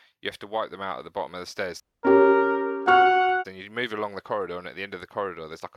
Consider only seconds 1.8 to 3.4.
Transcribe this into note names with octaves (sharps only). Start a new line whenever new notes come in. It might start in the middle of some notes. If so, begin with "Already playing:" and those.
C#4 G4 A#4
F#4 F#5 C#6 F6